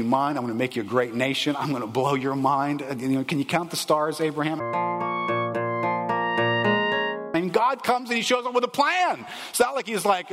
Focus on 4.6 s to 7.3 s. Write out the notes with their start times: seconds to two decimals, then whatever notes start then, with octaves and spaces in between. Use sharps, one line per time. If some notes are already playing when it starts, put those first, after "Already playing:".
Already playing: A#2 C6
4.73 F3
5.00 A#3 C#6
5.28 A#2
5.55 A#2 C6
5.83 F3
6.09 A#3 A#5
6.37 A#2
6.64 G#3 A#5
6.92 C#4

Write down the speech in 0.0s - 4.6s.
mine. I'm going to make you a great nation. I'm going to blow your mind. Can you count the stars, Abraham?